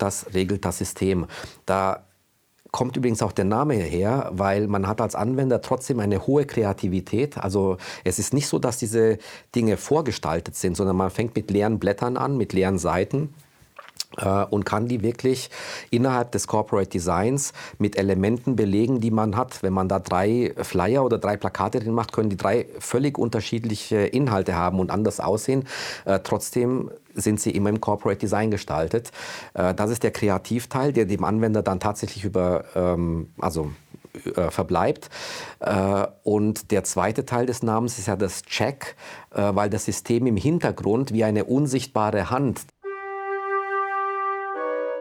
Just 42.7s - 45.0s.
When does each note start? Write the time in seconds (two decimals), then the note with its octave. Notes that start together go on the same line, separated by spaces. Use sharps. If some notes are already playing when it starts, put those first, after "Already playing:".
42.85 G4
44.55 D#4 B4 C#5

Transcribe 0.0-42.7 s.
das regelt das System. Da kommt übrigens auch der Name her, weil man hat als Anwender trotzdem eine hohe Kreativität. Also es ist nicht so, dass diese Dinge vorgestaltet sind, sondern man fängt mit leeren Blättern an, mit leeren Seiten äh, und kann die wirklich innerhalb des Corporate Designs mit Elementen belegen, die man hat. Wenn man da drei Flyer oder drei Plakate drin macht, können die drei völlig unterschiedliche Inhalte haben und anders aussehen. Äh, trotzdem sind sie immer im Corporate Design gestaltet. Äh, das ist der Kreativteil, der dem Anwender dann tatsächlich über, ähm, also äh, verbleibt. Äh, und der zweite Teil des Namens ist ja das Check, weil das System im Hintergrund wie eine unsichtbare Hand,